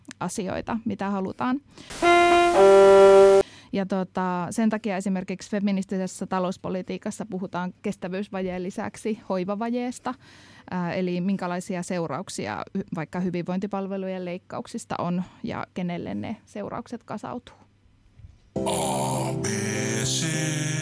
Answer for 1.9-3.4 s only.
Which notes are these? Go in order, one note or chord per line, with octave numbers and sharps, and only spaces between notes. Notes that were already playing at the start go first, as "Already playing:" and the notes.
F4
G3